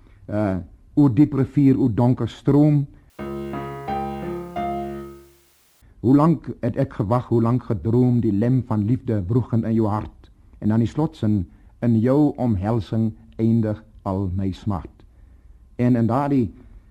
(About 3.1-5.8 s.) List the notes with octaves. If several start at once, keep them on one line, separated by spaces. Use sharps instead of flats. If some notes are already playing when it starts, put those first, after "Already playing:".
C#2
C#3
C#2 G5
F3
C#2 F5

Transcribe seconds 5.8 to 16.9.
hoe lank het ek gewag, hoe lank gedroom die lem van liefde wroegend in jou hart. En dan die slotsin in jou omhelsing eindig al my smart. En in daardie